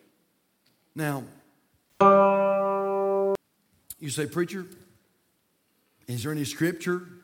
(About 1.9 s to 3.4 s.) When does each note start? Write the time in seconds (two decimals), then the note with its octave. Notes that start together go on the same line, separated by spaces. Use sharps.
2.01 G3